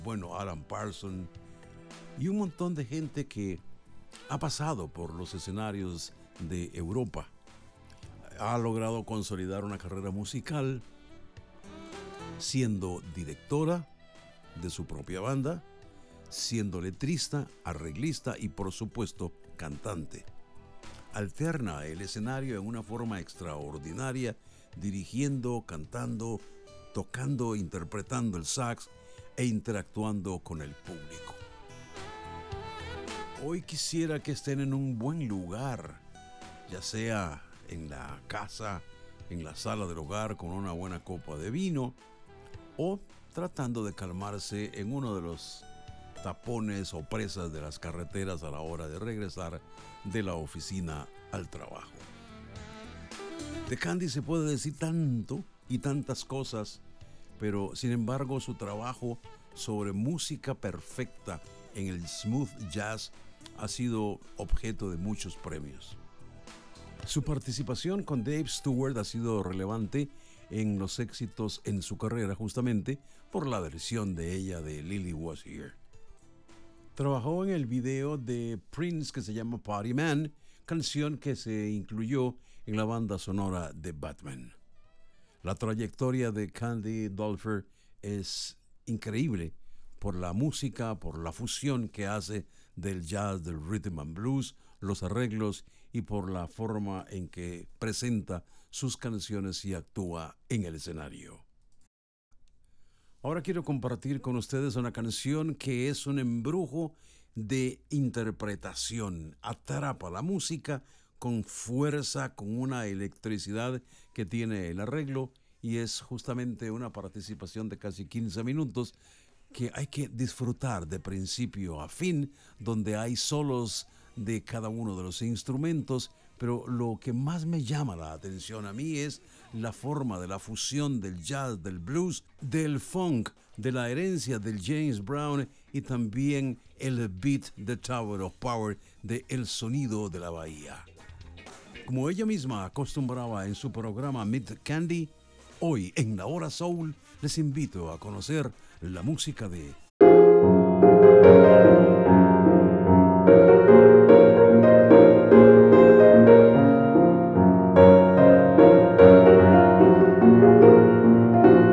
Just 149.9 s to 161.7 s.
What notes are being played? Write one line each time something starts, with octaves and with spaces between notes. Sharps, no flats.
F3 F4 G#4
F#2
F3 F4 G#4
G#4 C5
F#2 A#4 C#5
C5 D#5
F3
F#2
F3
F#2
F3 A#4 C#5
F#4 A#4
A#2 G#4 C5
F3 A#4 C#5
A#4 C#5
A#2
C5 D#5
F3 A#4 C#5
A#2 G#4 C5
F3 G#4 C5
C5 D#5
A#2
A#4 C#5
C#3
F3
F#2
F#2 A#4 C#5
C#3 C5 D#5
F3 A#4 C#5
F#2 A#4 C#5
F#4 A#4
F#2
F4
F3 F#4
F#4
A#2 F#4
F4 G#4
F3 F#4 A#4
A#2
F4
F3 F#4